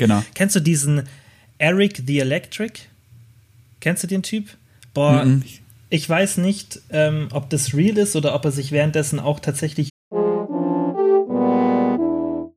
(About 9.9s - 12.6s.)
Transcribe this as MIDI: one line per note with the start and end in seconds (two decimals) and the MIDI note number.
10.12 10.43 53
10.12 10.43 55
10.12 10.43 56
10.49 10.90 52
10.49 10.90 53
10.49 10.90 61
10.49 10.90 62
10.94 11.20 57
10.94 11.20 67
11.28 11.95 46
11.28 11.95 55
11.28 11.95 56
11.28 11.95 59
11.98 12.41 40
11.98 12.41 62
11.98 12.41 64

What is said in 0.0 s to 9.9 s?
Genau. Kennst du diesen Eric the Electric? Kennst du den Typ? Boah, Mhm. ich weiß nicht, ähm, ob das real ist oder ob er sich währenddessen auch tatsächlich